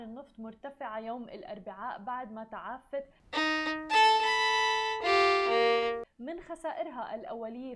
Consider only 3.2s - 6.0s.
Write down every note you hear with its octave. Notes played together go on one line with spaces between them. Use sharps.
D#4
A4 A5
A4 B5
F4 G4
A#3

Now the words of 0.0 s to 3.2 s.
النفط مرتفعة يوم الأربعاء بعد ما تعافت